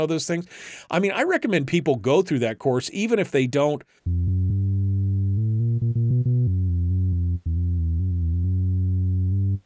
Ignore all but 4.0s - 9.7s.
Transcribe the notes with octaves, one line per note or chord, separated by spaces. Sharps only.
F2
F#2
G2
A2
A#2
A#2
A#2
B2
B2
F#2
F2
F#2
F2
E2
F2
E2
F#2
F2
E2
F2
F#2
G2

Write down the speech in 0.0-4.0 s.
those things. I mean, I recommend people go through that course even if they don't